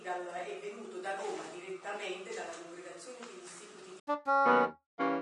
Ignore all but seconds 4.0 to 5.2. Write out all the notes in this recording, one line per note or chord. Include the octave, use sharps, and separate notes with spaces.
D4
C#4
D#2 D#3 F#3 B3
E3 G3 A#3 C#4